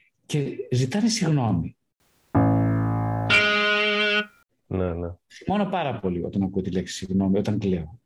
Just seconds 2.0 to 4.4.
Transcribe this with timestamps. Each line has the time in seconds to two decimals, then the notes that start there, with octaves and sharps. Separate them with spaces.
2.35 A1
3.30 G#3 F6 D7